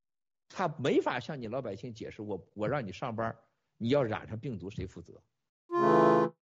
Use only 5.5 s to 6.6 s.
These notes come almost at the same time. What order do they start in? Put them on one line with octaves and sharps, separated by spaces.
F4 C#3 A3 E3